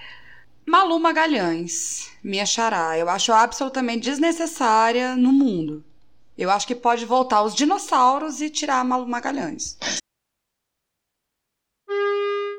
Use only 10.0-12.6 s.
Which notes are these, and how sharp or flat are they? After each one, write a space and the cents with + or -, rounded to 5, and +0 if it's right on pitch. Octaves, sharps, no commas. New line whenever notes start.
G#4 -40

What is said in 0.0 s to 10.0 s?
Malu Magalhães, minha xará. Eu acho absolutamente desnecessária no mundo. Eu acho que pode voltar os dinossauros e tirar Malu Magalhães.